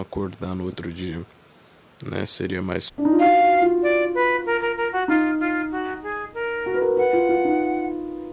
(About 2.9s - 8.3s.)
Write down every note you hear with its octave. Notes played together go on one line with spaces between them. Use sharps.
D4
D#4
F4
F#4 F5
F#4
F4
D5
B4
A#4
A#4
A#4
F#4
D#4 F4
F4
F#4
G#4
A#4
F#4
B4
A#4
B4 F#5
F4
F4
D#4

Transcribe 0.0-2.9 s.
acordar no outro dia, né? Seria mais